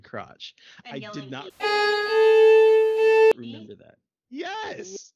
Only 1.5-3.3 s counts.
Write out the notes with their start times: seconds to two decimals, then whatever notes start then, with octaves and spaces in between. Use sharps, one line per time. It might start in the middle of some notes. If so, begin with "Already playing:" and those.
1.61 G#4
2.07 A4
2.97 A4